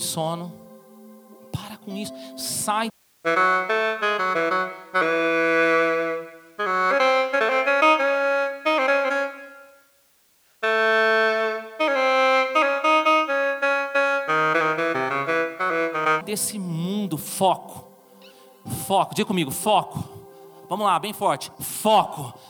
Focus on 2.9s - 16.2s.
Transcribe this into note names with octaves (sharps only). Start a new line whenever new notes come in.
E3
F#3
A3
G#3
F#3
E3
F#3
F#3
E3
G#3
F#3
C#4
C4
C#4
A3
C4
C#4
D#4
C#4
D#4
C4
C#4
C4
C#4
A3
D#4
C#4
C4
D#4
C#4
D#4
D#4
C#4
C#4
C#4
D#3
E3
D#3
E3
C3
C#3
E3
F#3
E3
D#3
D#3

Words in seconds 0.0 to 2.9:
de sono. Para com isso. Sai